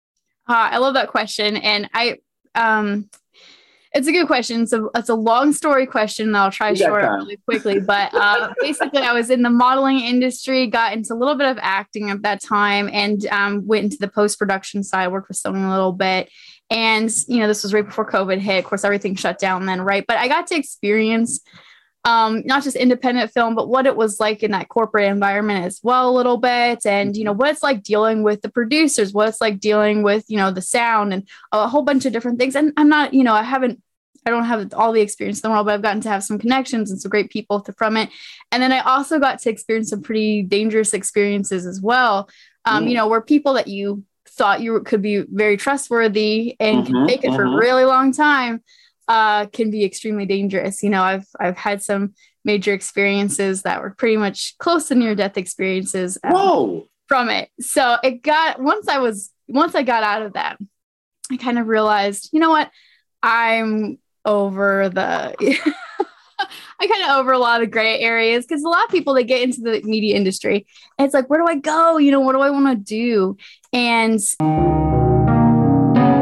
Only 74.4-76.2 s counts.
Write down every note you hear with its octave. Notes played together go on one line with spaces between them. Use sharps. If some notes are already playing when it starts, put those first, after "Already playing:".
Already playing: D#3
C#2
B2
A#3
F#2
C#3 B3